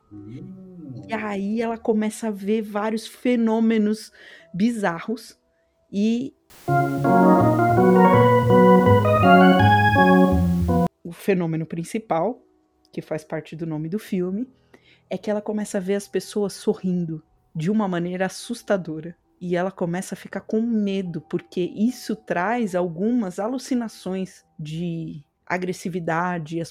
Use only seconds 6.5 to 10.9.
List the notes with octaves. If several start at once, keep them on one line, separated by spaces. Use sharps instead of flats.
C#3 F4
F#3 A#3 C#4 F4
D#4
F4
A#2 D#4
F4
F#3 B3 F#4
A#4
C#5
A#2 B4
F#3 B3 B4
G#2 B4
D#5
F#3 C#4 F5
F#5
G#2 G#5
F#3 C#4
F2
F3 B3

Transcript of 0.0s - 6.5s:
Uh, E aí ela começa a ver vários fenômenos bizarros e